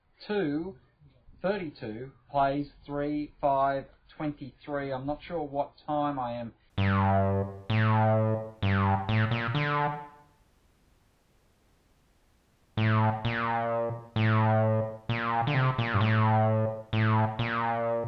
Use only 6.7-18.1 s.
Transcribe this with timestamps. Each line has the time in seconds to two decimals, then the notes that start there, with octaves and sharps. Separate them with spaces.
6.78 G2
7.70 A2
8.63 G2
9.09 A2
9.31 A#2
9.55 D3
12.77 A2
13.25 A#2
14.16 A2
15.09 A#2
15.47 D3
15.54 C3
15.78 A#2
15.94 G2
16.01 A2
16.93 A2
17.39 A#2